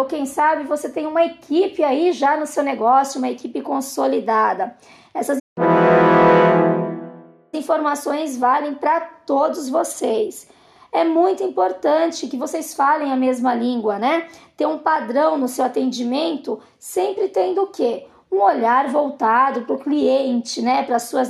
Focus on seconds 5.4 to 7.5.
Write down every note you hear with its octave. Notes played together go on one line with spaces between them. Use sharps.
E3 F3 G#3 B3 E4 F#4